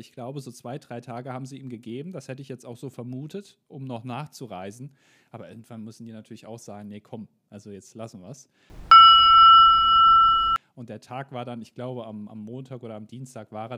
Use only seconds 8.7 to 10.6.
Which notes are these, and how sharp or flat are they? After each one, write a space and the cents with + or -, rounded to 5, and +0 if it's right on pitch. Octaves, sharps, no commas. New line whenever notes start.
E6 +25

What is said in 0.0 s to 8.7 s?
ich glaube, so zwei, drei Tage haben sie ihm gegeben. Das hätte ich jetzt auch so vermutet, um noch nachzureisen. Aber irgendwann müssen die natürlich auch sagen, nee, komm, also jetzt lassen wir es.